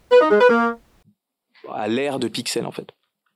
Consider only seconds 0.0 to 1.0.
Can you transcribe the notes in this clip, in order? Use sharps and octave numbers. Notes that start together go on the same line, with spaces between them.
B4
D#4
G#3
B4
A#3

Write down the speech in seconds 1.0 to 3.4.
à l'ère de pixels en fait.